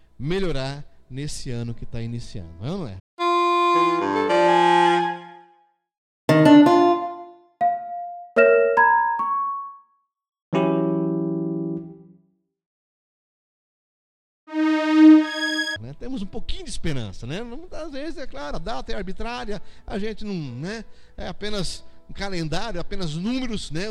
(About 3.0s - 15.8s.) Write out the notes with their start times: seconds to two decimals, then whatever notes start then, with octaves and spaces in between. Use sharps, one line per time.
3.20 F4
3.75 E3
4.01 G2
4.15 A4
4.29 F3 D5
4.48 G#5
6.29 D#3
6.45 D4
6.66 F4
7.61 F5
8.36 A#4 C#5 E5 F6 A#6 E7
8.77 A#5 B5 G#6
9.19 C#6
10.53 E3 F#3 C#4 E4 G4
14.47 D#4
15.19 G#6